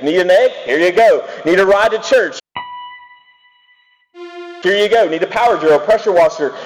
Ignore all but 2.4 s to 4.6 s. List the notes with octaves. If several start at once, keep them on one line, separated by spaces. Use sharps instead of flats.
B5
F4